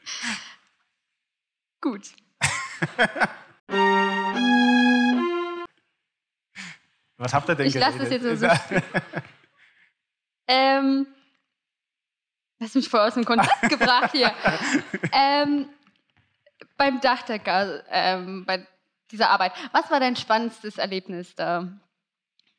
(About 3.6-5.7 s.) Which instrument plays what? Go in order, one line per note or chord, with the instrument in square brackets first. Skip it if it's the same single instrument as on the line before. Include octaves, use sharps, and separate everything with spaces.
[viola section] G3 A#5
[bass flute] B3 [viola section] G#5
[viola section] F4